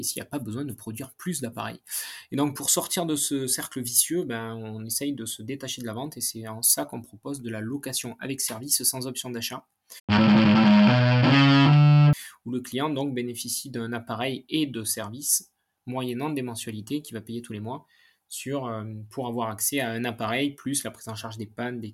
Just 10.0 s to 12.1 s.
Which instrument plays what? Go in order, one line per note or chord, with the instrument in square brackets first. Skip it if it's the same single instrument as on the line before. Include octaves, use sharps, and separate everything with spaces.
[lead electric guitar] G#2
A2
G#2
A2
G#2
A2
G#2
B2
D3
C#3
D3